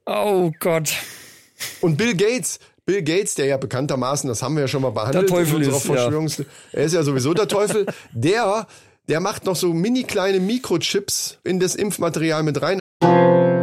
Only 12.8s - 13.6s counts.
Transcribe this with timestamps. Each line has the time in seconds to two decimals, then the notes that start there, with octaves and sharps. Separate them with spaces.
13.01 C3 F3 C#4 B4